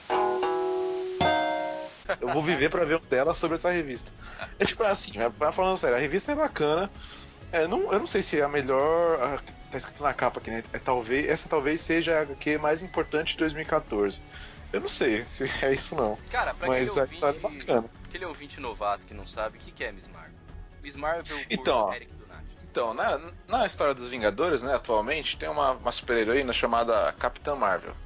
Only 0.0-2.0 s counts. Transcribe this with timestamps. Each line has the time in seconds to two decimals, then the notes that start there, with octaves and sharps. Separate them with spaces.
0.10 B2 E3 G#3 F#4
0.43 E3
1.21 F#3 D#4 F5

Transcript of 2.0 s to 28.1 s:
Eu vou viver pra ver um delas sobre essa revista. É tipo assim, mas falando sério, a revista é bacana. É, não, eu não sei se é a melhor. a- tá escrito na capa aqui, né? É, talvez, essa talvez seja a HQ mais importante de 2014. Eu não sei se é isso não. Cara, pra Mas a aquele história é ouvinte, bacana. aquele ouvinte novato que não sabe, o que, que é Miss Marvel? Miss Marvel por Então. Eric Donati. Então, na, na história dos Vingadores, né, atualmente, tem uma, uma super-heroína chamada Capitã Marvel,